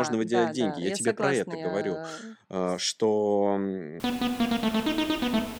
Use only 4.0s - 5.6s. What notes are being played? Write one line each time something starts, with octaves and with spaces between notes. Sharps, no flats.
B3
B3
A#3
A#3
A3
A3
D#4
D#4
D#4
B3
A3